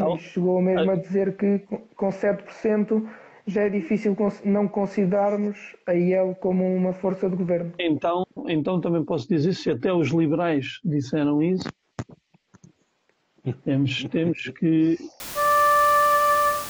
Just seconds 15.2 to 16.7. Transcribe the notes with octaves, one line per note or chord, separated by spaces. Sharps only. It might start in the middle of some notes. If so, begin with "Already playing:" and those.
D5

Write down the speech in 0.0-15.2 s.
Então, chegou mesmo a dizer que com 7% já é difícil não considerarmos a IEL como uma força de governo. Então, então também posso dizer, se até os liberais disseram isso, temos, temos que.